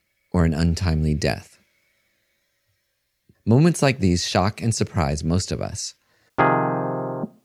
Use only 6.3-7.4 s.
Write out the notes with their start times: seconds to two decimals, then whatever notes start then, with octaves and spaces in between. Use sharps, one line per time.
6.38 C3 D#3 F3 G#4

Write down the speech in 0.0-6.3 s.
or an untimely death. Moments like these shock and surprise most of us.